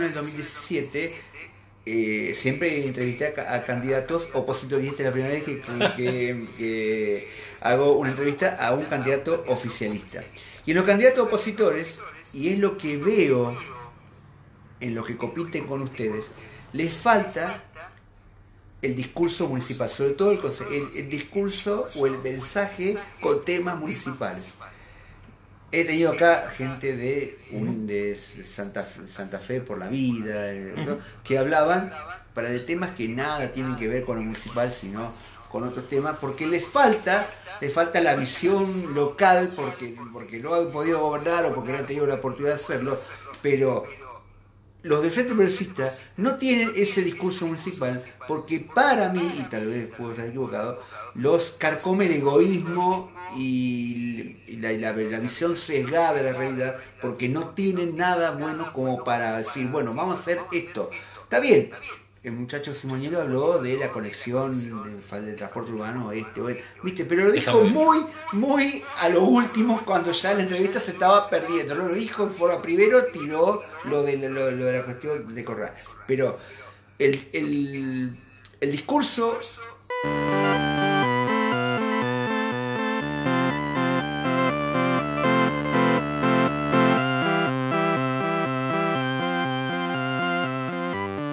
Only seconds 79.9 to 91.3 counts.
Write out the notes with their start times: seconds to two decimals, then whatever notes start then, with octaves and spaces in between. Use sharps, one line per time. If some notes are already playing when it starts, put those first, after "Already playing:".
Already playing: B4
80.03 D2
80.28 D3 G3
80.44 F5
80.53 D2 G5
80.78 D3 G3
81.02 B2 B5
81.27 A3 C4 B5
81.52 B2 F5
81.77 A3 C4
81.91 B5
82.01 B2 A5
82.26 A3 C4
82.52 B2
82.75 A3 C4
83.01 D2
83.25 C3 F3 C4
83.50 D2 B5
83.75 C3 F3 C4 A5
84.00 D2 G5
84.24 C3 F3 C4 E5
84.38 C5
84.49 D2 D5
84.74 C3 F3 C4
84.99 D2 E5
85.17 D5
85.23 C3 F3 A3 C4 C5
85.48 D2 C5
85.65 C5
85.73 C3 F3 A3 C4 B4
85.97 D2 E5
86.22 C3 F3 A3 C4
86.47 D2
86.72 C3 F3 A3 C4
86.91 G5
86.97 C3 F5
87.21 E3 G3
87.47 C3
87.71 E3 G3 E5
87.96 C3
88.20 E3 G3
88.46 C3
88.70 E3 G3
88.95 C3 G5
89.20 F3 C4
89.45 C3
89.69 F3 C4
89.89 G5
89.94 C3 F5
90.19 F3 C4
90.44 C3 E5
90.68 F3 C4
90.93 G2 B5
91.18 D3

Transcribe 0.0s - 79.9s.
del 2017 siempre entrevisté a, candidatos opositores. Esta es la primera vez que, hago una entrevista a un candidato oficialista. Y en los candidatos opositores, y es lo que veo en los que compiten con ustedes, les falta el discurso municipal, sobre todo el, discurso o el mensaje con temas municipales. He tenido acá gente de, un, de Santa, Santa Fe por la vida, que hablaban para de temas que nada tienen que ver con lo municipal, sino con otros temas, porque les falta, les falta la visión local, porque, porque no han podido gobernar o porque no han tenido la oportunidad de hacerlo, pero los del Frente no tienen ese discurso municipal porque para mí, y tal vez puedo estar equivocado, los carcome el egoísmo y, la, la, visión sesgada de la realidad porque no tienen nada bueno como para decir, bueno, vamos a hacer esto. Está bien, el muchacho Simonero habló de la conexión del, transporte urbano este ¿viste? Pero lo dijo muy, muy a lo último cuando ya la entrevista se estaba perdiendo. No lo dijo en forma primero, tiró lo de, lo, de la cuestión de Corral. Pero el, el, discurso